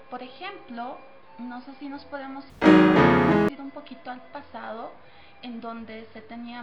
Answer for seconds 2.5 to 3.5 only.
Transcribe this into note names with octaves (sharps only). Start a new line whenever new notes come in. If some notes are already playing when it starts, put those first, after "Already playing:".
G#1 G#2 D#3 F#3
E2 C#3 F3 A3
E3 G#3